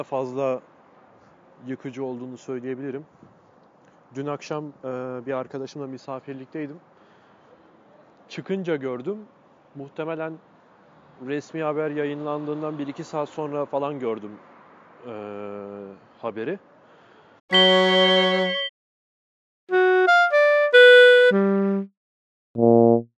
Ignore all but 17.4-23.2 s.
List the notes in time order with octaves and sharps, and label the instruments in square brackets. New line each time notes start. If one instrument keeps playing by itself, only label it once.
[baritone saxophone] F#3 [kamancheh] C#5 [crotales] B6 G7
[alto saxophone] F#4
F5
D5
B4
G3
[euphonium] A#2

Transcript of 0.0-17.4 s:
de fazla yıkıcı olduğunu söyleyebilirim. Dün akşam e, bir arkadaşımla misafirlikteydim. Çıkınca gördüm. Muhtemelen resmi haber yayınlandığından 1-2 saat sonra falan gördüm e, haberi.